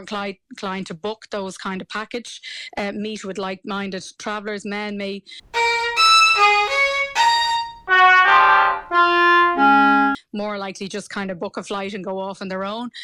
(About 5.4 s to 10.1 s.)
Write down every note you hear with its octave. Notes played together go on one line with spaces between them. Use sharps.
A#4
E6
G#4
C#5
A#5
F#4
C#2 F3 D4 G4
F4
G#3 C#4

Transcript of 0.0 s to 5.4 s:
inclined, inclined to book those kind of package, uh, meet with like-minded travellers. Men may